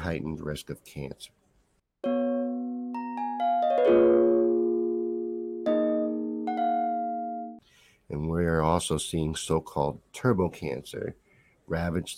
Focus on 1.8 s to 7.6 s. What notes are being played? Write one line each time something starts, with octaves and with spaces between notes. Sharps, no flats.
B3 F#4 C#5
A#5
G#5
F5
D#5
C#5
B4
A#3 F4 G#4 C#5
A#3 D#4 G#4 D#5
F#5
F5